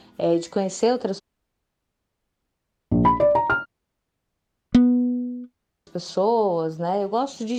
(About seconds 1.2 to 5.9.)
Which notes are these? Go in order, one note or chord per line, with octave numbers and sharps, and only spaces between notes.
A#1
B5
D5
A#5
F6
B3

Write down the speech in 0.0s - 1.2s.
é, de conhecer outras